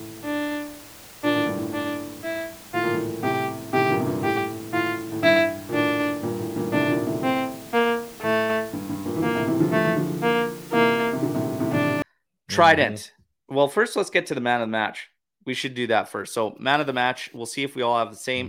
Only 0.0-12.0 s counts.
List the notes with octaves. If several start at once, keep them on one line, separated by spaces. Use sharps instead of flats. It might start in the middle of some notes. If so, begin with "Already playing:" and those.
Already playing: A2
D4
A#2 D4
A2
G2
A2
D4
E4
A2 F4
A#2
A2
A2 C3 G4
A2 C3 G4
G2 A#2
C3
G2 A#2
A2 G4
A2 F4
A2
G2 E4
A#2
A2 D4
G2 A#2
A2
G2 A#2
A2 C3 D4
A#2 D3
A2 C3
C4
A#3
A2 A3
G2
G2
G2 A#2
E3
A#2 D3 A#3
A2 C3
C3 E3
D3 F3
F3 A3
E3
D3 F3
A#3
C3 E3 A#3
C3
A#2 D3
A2 C3
A2 C3
A2 C3 D4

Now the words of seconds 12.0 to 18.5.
Trident. Mm-hmm. Well, first let's get to the man of the match. We should do that first. So, man of the match. We'll see if we all have the same.